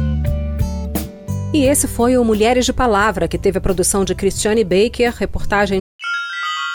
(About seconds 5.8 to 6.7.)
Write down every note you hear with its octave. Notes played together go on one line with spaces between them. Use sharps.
F6 C#7 E7 F#7
G#6
G6 B6
D#6 F6 C#7 F#7 G7
C#6 F6